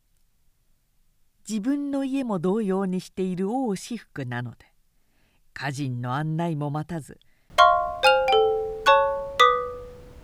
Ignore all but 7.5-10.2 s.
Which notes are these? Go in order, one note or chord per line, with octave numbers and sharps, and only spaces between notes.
D#5 F5 C6 C#6 F6
C5 G#5 F6 F7
A4 G5
C#5 A5 C#6 F#6
B4 D6 D#6 B6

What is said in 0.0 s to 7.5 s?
自分の家も同様にしている王私福なので家人の案内も待たず